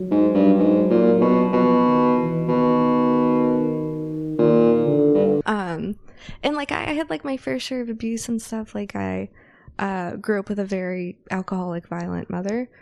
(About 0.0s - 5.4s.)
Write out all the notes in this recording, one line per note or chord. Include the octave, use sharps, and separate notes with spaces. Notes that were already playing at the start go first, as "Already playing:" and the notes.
Already playing: F#3
G#2
G2
G#2
A#2
B2
B2 F3
D#3
E3
B2 D#3
A#2 D#3
D3
G2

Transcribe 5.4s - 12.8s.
Um, and like I, I had like my fair share of abuse and stuff. Like I, uh, grew up with a very alcoholic, violent mother.